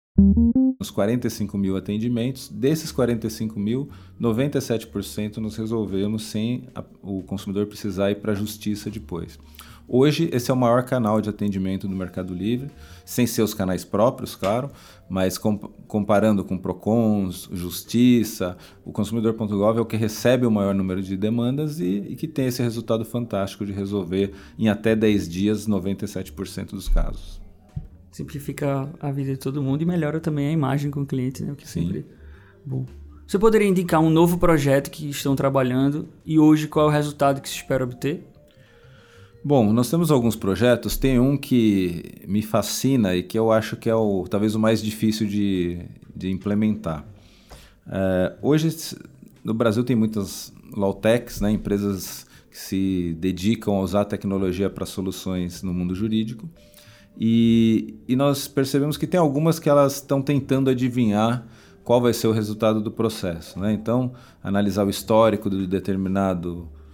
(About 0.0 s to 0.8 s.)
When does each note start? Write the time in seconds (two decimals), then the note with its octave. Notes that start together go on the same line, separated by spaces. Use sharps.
0.18 D#2 G3
0.37 A#3
0.55 C4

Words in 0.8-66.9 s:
uns 45 mil atendimentos. Desses 45 mil, 97% nós resolvemos sem a, o consumidor precisar ir para a justiça depois. Hoje, esse é o maior canal de atendimento do Mercado Livre, sem seus canais próprios, claro, mas comparando com Procons, Justiça, o consumidor.gov é o que recebe o maior número de demandas e, e que tem esse resultado fantástico de resolver em até 10 dias 97% dos casos. Simplifica a vida de todo mundo e melhora também a imagem com o cliente, né? O que Sim. sempre bom. Você poderia indicar um novo projeto que estão trabalhando e hoje qual é o resultado que se espera obter? Bom, nós temos alguns projetos. Tem um que me fascina e que eu acho que é o talvez o mais difícil de, de implementar. É, hoje no Brasil tem muitas low-techs, né, empresas que se dedicam a usar tecnologia para soluções no mundo jurídico. E, e nós percebemos que tem algumas que elas estão tentando adivinhar qual vai ser o resultado do processo. Né? Então, analisar o histórico de determinado